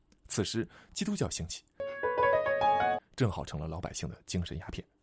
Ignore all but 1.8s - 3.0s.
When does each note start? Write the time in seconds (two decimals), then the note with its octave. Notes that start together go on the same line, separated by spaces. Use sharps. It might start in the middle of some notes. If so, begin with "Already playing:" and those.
Already playing: C#5
2.03 B4
2.18 B4
2.23 C#5
2.33 D#5
2.46 C#5
2.61 G#5
2.80 F#5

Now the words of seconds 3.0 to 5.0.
正好成了老百姓的精神鸦片。